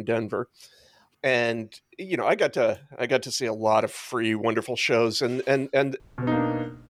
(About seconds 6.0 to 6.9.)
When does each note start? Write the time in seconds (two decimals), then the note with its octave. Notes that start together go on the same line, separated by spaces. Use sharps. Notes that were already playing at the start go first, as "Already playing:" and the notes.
6.18 B2
6.23 B3
6.27 D#4
6.32 A#3
6.36 D4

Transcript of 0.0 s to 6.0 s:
Denver, and you know I got to I got to see a lot of free wonderful shows, and and and